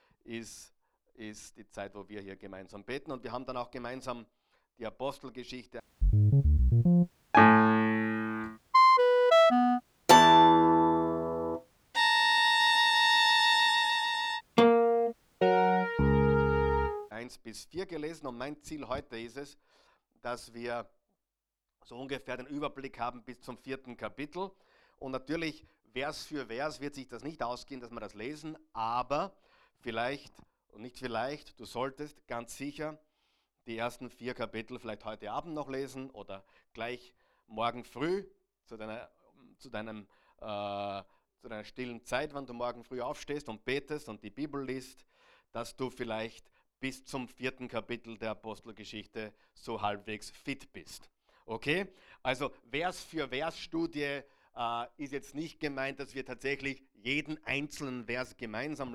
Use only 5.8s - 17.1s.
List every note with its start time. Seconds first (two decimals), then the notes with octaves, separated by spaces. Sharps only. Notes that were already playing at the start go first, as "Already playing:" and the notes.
6.01 F#1
6.13 G#2
6.32 C#3
6.44 D2
6.58 B1
6.72 A#2
6.85 F3
7.35 A2 G#5
8.74 C6
8.98 B4
9.31 E5
9.50 B3
10.09 E2 E3 A5
11.95 A5 A#5
14.58 A#3
15.41 F#3 A#4 F#5
15.99 C#2 G#4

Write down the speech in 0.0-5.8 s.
ist, ist die Zeit, wo wir hier gemeinsam beten. Und wir haben dann auch gemeinsam die Apostelgeschichte